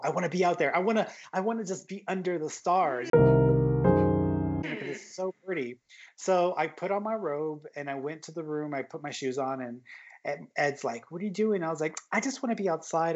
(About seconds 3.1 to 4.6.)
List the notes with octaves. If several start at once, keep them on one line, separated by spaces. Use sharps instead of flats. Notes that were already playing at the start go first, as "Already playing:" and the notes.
C2 C3 D#3 A#4
A#4
F#2 D#3 G#4 C5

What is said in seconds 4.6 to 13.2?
you know, because it's so pretty. So I put on my robe and I went to the room. I put my shoes on and Ed's like, "What are you doing?" I was like, "I just want to be outside.